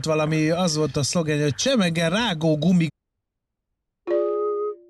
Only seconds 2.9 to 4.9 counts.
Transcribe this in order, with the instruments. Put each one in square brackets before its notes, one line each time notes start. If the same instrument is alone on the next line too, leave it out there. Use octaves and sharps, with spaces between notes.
[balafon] F4 D5 [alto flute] G#4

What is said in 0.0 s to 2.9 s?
valami, az volt a szlogen, hogy csemege rágó gumi